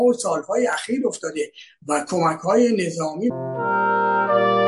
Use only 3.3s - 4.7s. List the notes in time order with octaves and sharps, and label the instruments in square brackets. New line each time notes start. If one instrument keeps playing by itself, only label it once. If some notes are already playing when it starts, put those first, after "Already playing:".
Already playing: [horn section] C3 F3
A#2 G3 C4 A#4
A#2 G3 A#3 D5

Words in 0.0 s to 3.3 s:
و سالهای اخیر افتاده و کمک های نظامی